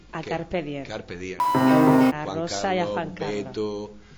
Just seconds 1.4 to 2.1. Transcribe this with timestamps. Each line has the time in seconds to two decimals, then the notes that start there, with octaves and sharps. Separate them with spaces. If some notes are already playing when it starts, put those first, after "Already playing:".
Already playing: B5
1.54 C3
1.70 D#3
1.87 C3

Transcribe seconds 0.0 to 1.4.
a que- Carpe Diem. Carpe Diem.